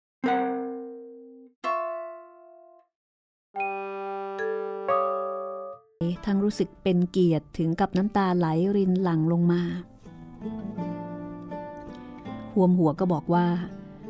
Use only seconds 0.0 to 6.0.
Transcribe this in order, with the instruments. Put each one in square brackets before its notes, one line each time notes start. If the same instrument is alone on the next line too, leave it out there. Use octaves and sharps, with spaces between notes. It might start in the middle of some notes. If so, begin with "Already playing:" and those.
[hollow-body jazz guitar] C4 A#4 F#5
[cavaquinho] F4 E5 C#6
[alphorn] G3 [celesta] G5 D#7
[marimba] A4 G#6
[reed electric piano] C#5 [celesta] F5 D6 D#6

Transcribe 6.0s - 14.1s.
ทั้งรู้สึกเป็นเกียรติถึงกับน้ำตาไหลรินหลั่งลงมาหัวมหัวก็บอกว่า